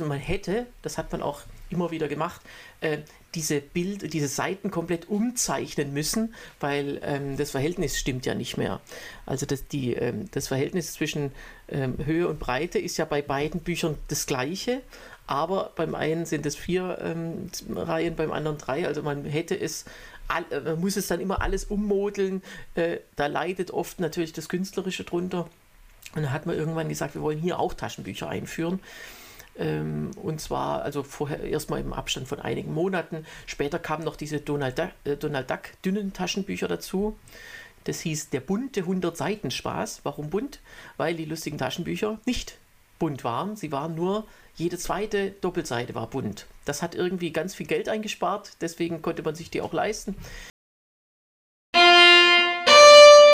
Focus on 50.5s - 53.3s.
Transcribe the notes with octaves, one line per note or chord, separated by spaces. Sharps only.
F4
D5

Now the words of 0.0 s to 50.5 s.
Und man hätte, das hat man auch immer wieder gemacht, äh, diese Bild, diese Seiten komplett umzeichnen müssen, weil ähm, das Verhältnis stimmt ja nicht mehr. Also das, die, ähm, das Verhältnis zwischen ähm, Höhe und Breite ist ja bei beiden Büchern das gleiche, aber beim einen sind es vier ähm, Reihen, beim anderen drei. Also man hätte es äh, man muss es dann immer alles ummodeln. Äh, da leidet oft natürlich das Künstlerische drunter. Und dann hat man irgendwann gesagt, wir wollen hier auch Taschenbücher einführen. Ähm, und zwar, also vorher erstmal im Abstand von einigen Monaten. Später kamen noch diese Donald Duck, äh, Donald Duck dünnen Taschenbücher dazu. Das hieß der bunte 100 Seiten Spaß. Warum bunt? Weil die lustigen Taschenbücher nicht bunt waren. Sie waren nur, jede zweite Doppelseite war bunt. Das hat irgendwie ganz viel Geld eingespart, deswegen konnte man sich die auch leisten.